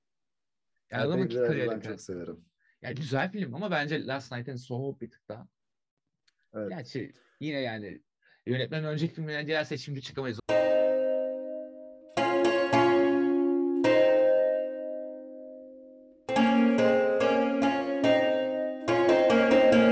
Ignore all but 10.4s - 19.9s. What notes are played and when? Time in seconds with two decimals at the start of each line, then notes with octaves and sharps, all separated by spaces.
10.49 C4 D#4
12.17 C#4 F4
12.45 C#4 F4
12.73 C#4 F4
13.84 C4 D#4
16.29 C4
16.36 A#3 C#4
16.78 G#3 C4
17.20 A#3 C#4
17.62 C#4 F4
18.04 C4 D#4
18.88 C#4 F4
19.09 C4 D#4
19.30 A#3 C#4
19.51 C4 D#4
19.72 A#3 C#4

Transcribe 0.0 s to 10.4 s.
Yani adamın Baby Driver'ı ben çok severim. yani güzel film ama bence Last Night in Soho bir tık daha. Evet. Gerçi yine yani yönetmen önceki filmlerden dilerse şimdi çıkamayız.